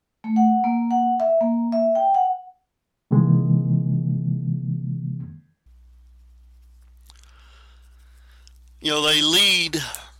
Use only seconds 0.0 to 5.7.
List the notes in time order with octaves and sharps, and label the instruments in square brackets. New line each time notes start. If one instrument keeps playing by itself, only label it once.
[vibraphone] A3
F#5
A#3
F#5
E5
A#3
E5
G5
F#5
[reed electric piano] C3 D#3 E3 G#3 A#3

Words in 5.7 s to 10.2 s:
You know, they lead